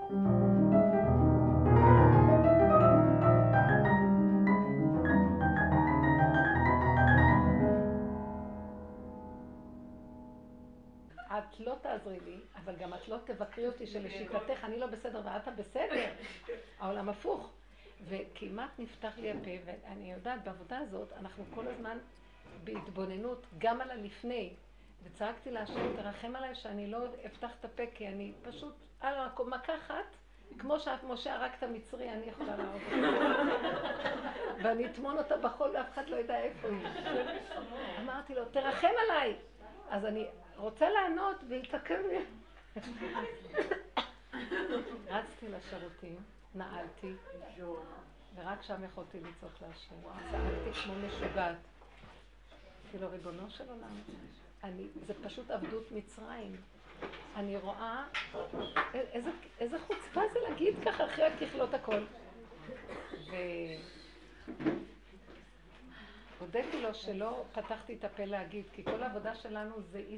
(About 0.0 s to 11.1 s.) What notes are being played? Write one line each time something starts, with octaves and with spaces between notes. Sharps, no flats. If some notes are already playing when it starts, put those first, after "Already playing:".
Already playing: G4 G5
G3
A#1
G3
D#3
G#3 E5
G#3
G4 G5
E1
D#3
E1
E1
A#2 G#4 G#5
A#4 A#5
A#2
B4 B5
D#2 A#4 A#5
D#2 G#4 G#5
E3 D#5
E3 E5
G3 G4 G5
D#5 D#6
A#1
E5 E6
D#3
D#3
A#1 E5 E6
A#1
C#2 G5 G6
G#3 G#5 G#6
G3 A#5 A#6
G3
G#2
G3
G#3 B5 B6
C#3
D#3
E2
G#6
G2 A#5 A#6
G2
D#2 G5 G6
D#2 G#5 G#6
D#2 A#5 A#6
C#3 B5 B6
D#3 A#5 A#6
D#2 G5 G6
E3 G5 G6
G#5 G#6
E1 A#5 A#6
B2 B5 B6
B2 A#5 A#6
E1 G5 G6
G#5 G#6
D#2 A#5 A#6
G1 B5 B6
G1
G#3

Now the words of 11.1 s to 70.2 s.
את לא תעזרי לי, אבל גם את לא תבקרי אותי שלשיטתך אני לא בסדר ואת בסדר. העולם הפוך. וכמעט נפתח לי הפה, ואני יודעת, בעבודה הזאת אנחנו כל הזמן בהתבוננות גם על הלפני. וצעקתי להשם, תרחם עליי שאני לא אפתח את הפה, כי אני פשוט על מכה אחת, כמו שאת, משה, הרג את המצרי, אני יכולה להרוג אותה. ואני אטמון אותה בחול ואף אחד לא ידע איפה היא. אמרתי לו, תרחם עליי. אז אני רוצה לענות והתעכב לי. רצתי לשירותים, נעלתי, ורק שם יכולתי לצעוק להשם. צעקתי כמו משוגעת. כאילו, ריבונו של עולם, אני, זה פשוט עבדות מצרים. אני רואה, איזה, איזה חוצפה זה להגיד ככה אחרי הככלות הכל. והודיתי לו שלא פתחתי את הפה להגיד, כי כל העבודה שלנו זה אי